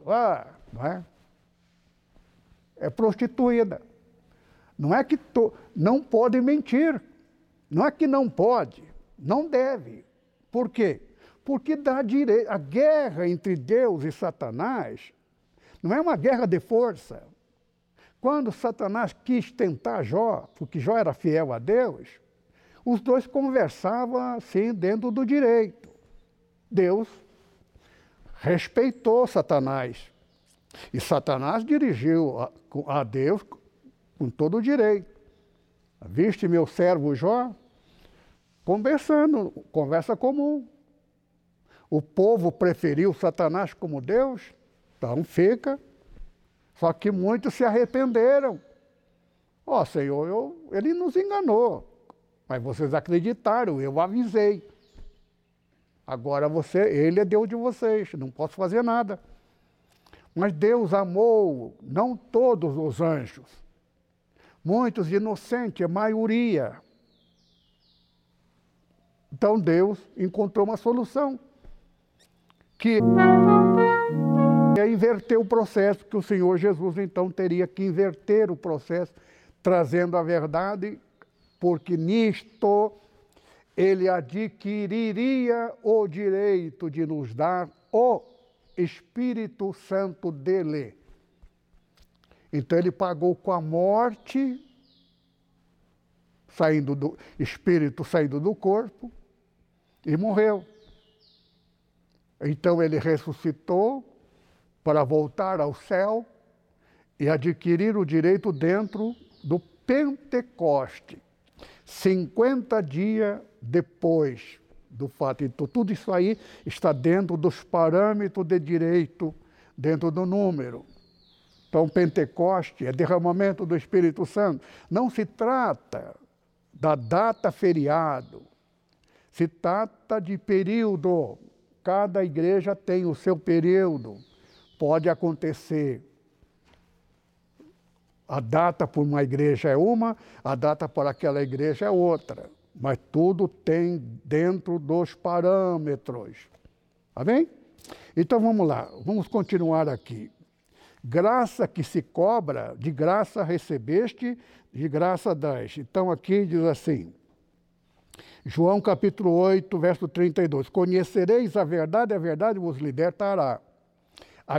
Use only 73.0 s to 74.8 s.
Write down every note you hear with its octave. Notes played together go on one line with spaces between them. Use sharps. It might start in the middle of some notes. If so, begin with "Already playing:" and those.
Already playing: A#2 F#3 A#3
F#4
G#4
A#4
D#3 A#3 C#4
C#5